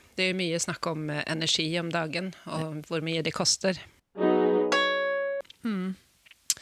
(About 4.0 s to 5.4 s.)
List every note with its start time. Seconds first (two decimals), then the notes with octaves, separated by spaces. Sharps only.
4.19 F#3 B3 D#4 G#4
4.72 C#5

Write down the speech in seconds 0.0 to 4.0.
Det er mye snakk om eh, energi om dagen, og hvor mye det koster.